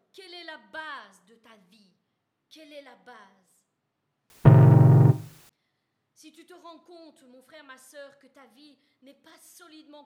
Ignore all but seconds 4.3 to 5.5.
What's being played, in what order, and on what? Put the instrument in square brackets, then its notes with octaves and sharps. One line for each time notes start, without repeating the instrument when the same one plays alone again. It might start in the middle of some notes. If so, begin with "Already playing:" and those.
[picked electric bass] A2 C3 D#3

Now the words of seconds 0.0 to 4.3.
Quelle est la base de ta vie? Quelle est la base?